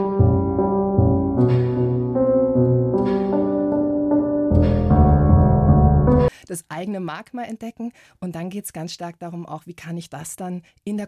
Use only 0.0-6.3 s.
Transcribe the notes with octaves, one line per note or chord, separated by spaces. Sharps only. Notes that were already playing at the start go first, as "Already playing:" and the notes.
Already playing: G3
A1
G3
A1
B2
B2
C4
B2
G3
D4
D4
D4
E1
D2
E1
D2
B3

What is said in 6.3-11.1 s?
Das eigene Magma entdecken. Und dann geht es ganz stark darum, auch, wie kann ich das dann in der